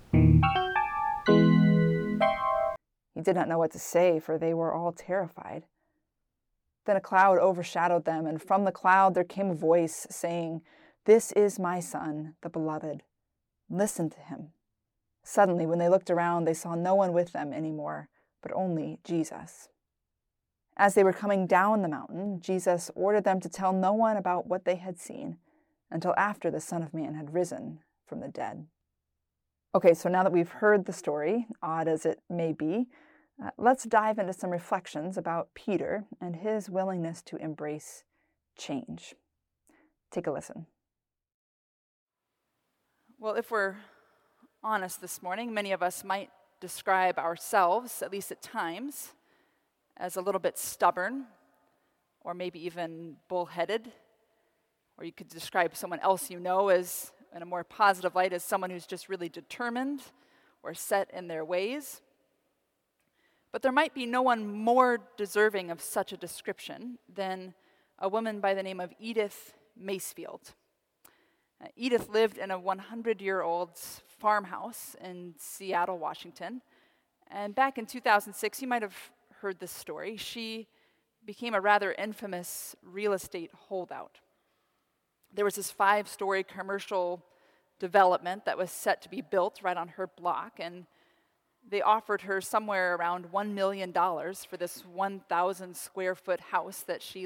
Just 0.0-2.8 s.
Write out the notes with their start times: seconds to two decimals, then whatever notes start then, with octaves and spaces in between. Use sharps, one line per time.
0.13 E2 A#2 D#3 E3
0.43 G5 C#6 E6 F6
0.55 F#4 G6
0.76 G#5 A5 D6
1.26 E3 G#3 B3 C6 F#6 B6
2.21 D#5 E5 G5 C6 C#6